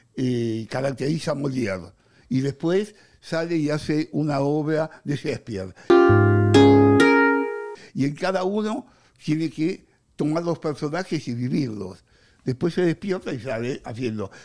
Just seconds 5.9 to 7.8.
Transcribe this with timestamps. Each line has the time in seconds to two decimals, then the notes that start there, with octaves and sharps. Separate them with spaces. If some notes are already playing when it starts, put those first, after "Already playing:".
Already playing: C#4 F4 G4
6.09 G#2
6.54 C#4 G#4
7.00 A#4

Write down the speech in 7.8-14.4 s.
Y en cada uno tiene que tomar los personajes y vivirlos. Después se despierta y sale haciendo.